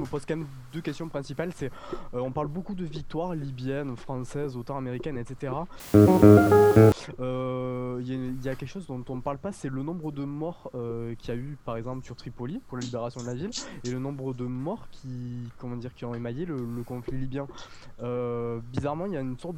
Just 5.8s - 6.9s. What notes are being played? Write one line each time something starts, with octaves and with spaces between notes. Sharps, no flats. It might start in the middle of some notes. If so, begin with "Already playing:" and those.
G#2
F#3
G#2
F5
G#4
A2